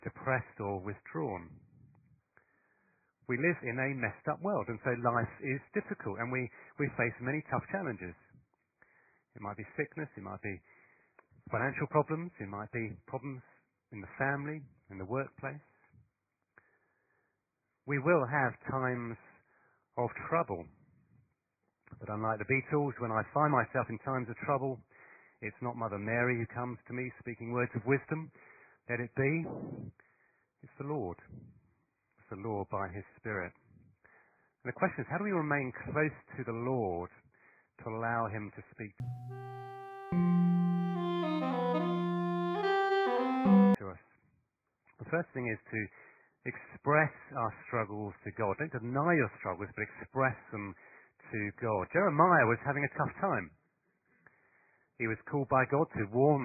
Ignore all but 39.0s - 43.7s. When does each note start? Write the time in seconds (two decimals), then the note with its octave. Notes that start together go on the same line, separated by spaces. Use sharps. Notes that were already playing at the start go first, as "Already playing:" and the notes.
Already playing: B2
39.29 G4
40.12 F3
40.95 F4
41.23 D#4
41.42 C4
41.51 B3
41.74 D#4
41.79 F4
42.56 G#4
42.63 G4
42.91 G4
43.07 B3
43.18 C4
43.45 G3 B3